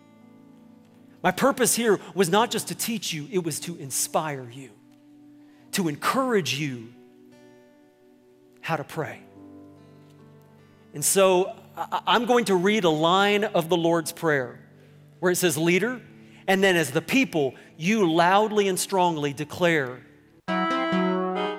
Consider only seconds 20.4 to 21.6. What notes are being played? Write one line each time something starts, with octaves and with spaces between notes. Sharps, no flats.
F#3 E4
C4
F#3
G3 D#4 G#4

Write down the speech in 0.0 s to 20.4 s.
My purpose here was not just to teach you, it was to inspire you, to encourage you how to pray. And so I'm going to read a line of the Lord's Prayer where it says, Leader, and then as the people, you loudly and strongly declare